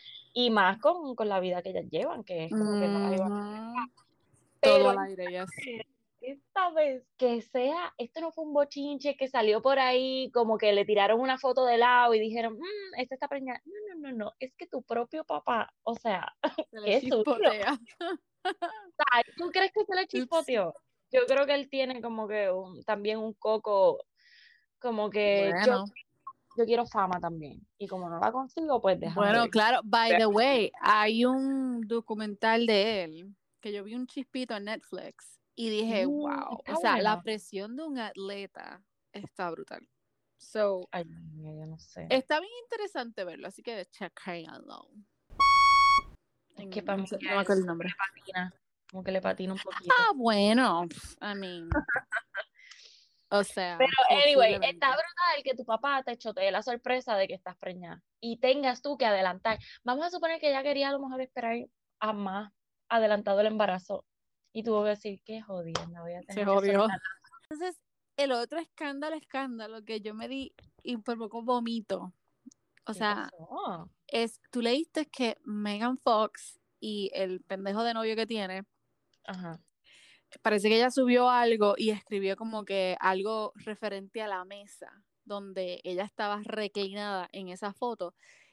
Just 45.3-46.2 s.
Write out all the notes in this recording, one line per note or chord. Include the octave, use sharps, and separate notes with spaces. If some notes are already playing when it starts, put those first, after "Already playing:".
C#6